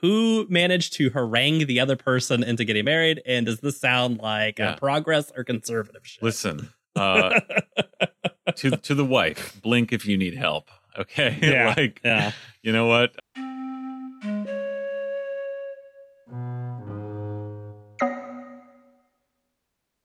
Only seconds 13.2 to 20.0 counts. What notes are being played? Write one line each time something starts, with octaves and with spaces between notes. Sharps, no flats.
C4
G#3
C#5
B2
G#2
B3 C#5 D#6 A#6 C7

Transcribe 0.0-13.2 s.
Who managed to harangue the other person into getting married, and does this sound like Yeah. uh, progress or conservative shit? Listen, uh, to to the wife, blink if you need help. Okay, Yeah. like Yeah. you know what?